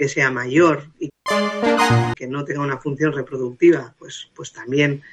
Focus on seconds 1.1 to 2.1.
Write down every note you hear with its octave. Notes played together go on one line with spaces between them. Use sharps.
G#3 D5 C6
A#3 D4
F#5 G#5 A#5 C6 D#6 F#6
A#2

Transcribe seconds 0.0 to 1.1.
que sea mayor y